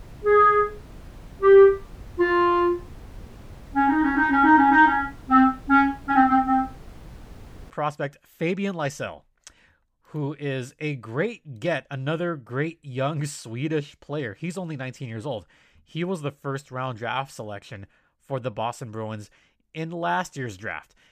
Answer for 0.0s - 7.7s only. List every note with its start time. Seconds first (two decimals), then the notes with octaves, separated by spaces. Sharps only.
0.24 G#4
1.41 G4
2.19 F4
3.74 C#4
3.89 D#4
4.02 C#4
4.16 D#4
4.30 C#4
4.44 D#4
4.58 C#4
4.71 D#4
4.86 C#4
5.30 C4
5.70 C#4
6.08 C#4
6.15 C4
6.29 C4
6.46 C4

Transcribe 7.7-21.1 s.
prospect Fabian Lysell who is a great get, another great young Swedish player. He's only 19 years old. He was the first round draft selection for the Boston Bruins in last year's draft,